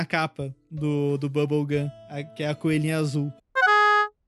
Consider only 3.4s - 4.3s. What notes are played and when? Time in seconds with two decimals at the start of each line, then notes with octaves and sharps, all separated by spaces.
3.57 C5
3.62 F#5
3.67 G#4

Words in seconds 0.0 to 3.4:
capa do, do Bubblegum, que é a coelhinha azul.